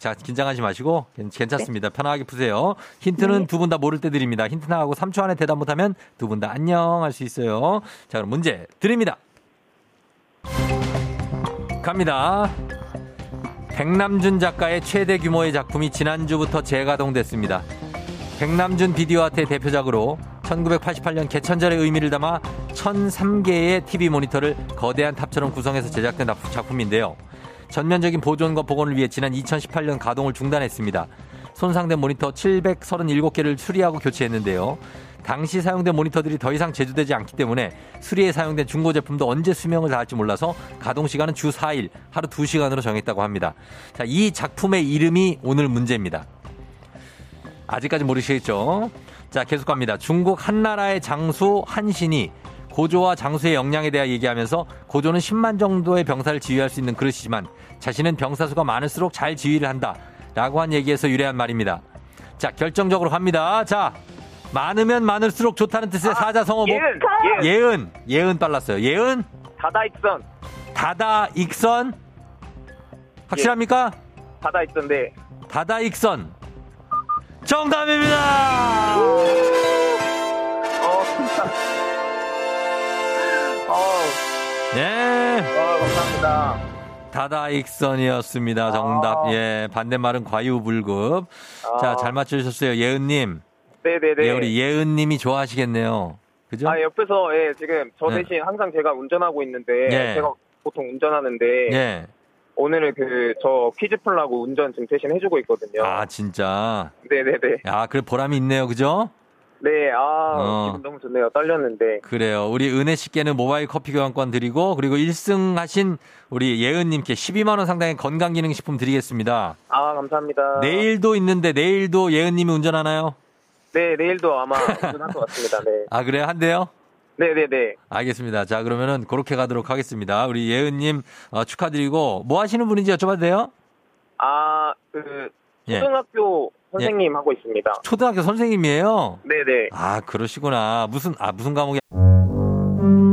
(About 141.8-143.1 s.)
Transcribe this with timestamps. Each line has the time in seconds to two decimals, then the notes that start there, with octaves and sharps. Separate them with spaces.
141.94 F#2
142.28 G1
142.77 G3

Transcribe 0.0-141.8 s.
자, 긴장하지 마시고, 괜- 괜찮습니다. 편하게 푸세요. 힌트는 네. 두분 다 모를 때 드립니다. 힌트 나가고 3초 안에 대답 못하면 두분다 안녕 할수 있어요. 자, 그럼 문제 드립니다. 갑니다. 백남준 작가의 최대 규모의 작품이 지난주부터 재가동됐습니다. 백남준 비디오 아트의 대표작으로 1988년 개천절의 의미를 담아 1003개의 TV 모니터를 거대한 탑처럼 구성해서 제작된 작품인데요. 전면적인 보존과 복원을 위해 지난 2018년 가동을 중단했습니다. 손상된 모니터 737개를 수리하고 교체했는데요. 당시 사용된 모니터들이 더 이상 제조되지 않기 때문에 수리에 사용된 중고 제품도 언제 수명을 다할지 몰라서 가동 시간은 주 4일, 하루 2시간으로 정했다고 합니다. 자, 이 작품의 이름이 오늘 문제입니다. 아직까지 모르시겠죠? 자, 계속 갑니다. 중국 한나라의 장수 한신이 고조와 장수의 역량에 대해 얘기하면서 고조는 10만 정도의 병사를 지휘할 수 있는 그릇이지만 자신은 병사 수가 많을수록 잘 지휘를 한다. 라고 한 얘기에서 유래한 말입니다. 자, 결정적으로 갑니다. 자, 많으면 많을수록 좋다는 뜻의 사자성어 뭐? 예은. 예은. 예은. 예은 빨랐어요. 예은. 다다익선. 다다익선. 확실합니까? 다다익선데. 다다익선. 정답입니다! 어, 진짜. 어, 감사합니다. 다다익선이었습니다. 정답. 아. 예. 반대말은 과유불급. 아. 자, 잘 맞추셨어요. 예은님. 네네네. 예, 우리 예은님이 좋아하시겠네요. 그죠? 아, 옆에서, 예, 지금 저 네. 대신 항상 제가 운전하고 있는데, 예. 제가 보통 운전하는데, 예. 오늘은 그, 저 퀴즈 풀라고 운전 지금 대신 해주고 있거든요. 아, 진짜. 네네네. 야, 그래, 보람이 있네요. 그죠? 네, 아, 어. 기분 너무 좋네요. 떨렸는데. 그래요. 우리 은혜 씨께는 모바일 커피 교환권 드리고, 그리고 1승 하신 우리 예은님께 12만원 상당의 건강기능식품 드리겠습니다. 아, 감사합니다. 내일도 있는데, 내일도 예은님이 운전하나요? 네, 내일도 아마 운전할 것 같습니다. 네. 아, 그래요? 한대요? 네네네. 알겠습니다. 자, 그러면은 그렇게 가도록 하겠습니다. 우리 예은님 어, 축하드리고 뭐 하시는 분인지 여쭤봐도 돼요? 아, 그, 예. 초등학교 선생님 하고 있습니다. 초등학교 선생님이에요? 네네. 아, 그러시구나. 무슨, 아, 무슨 과목이